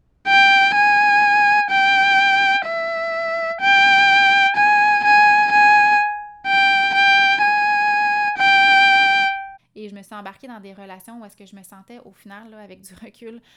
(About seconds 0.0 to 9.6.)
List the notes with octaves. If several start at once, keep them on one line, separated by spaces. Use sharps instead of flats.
G5
G#5
G5
E5
G5
G#5
G#5
G#5
G5
G5
G#5
G5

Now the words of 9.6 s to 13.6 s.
et je me suis embarquée dans des relations où est-ce que je me sentais au final, là, avec du recul,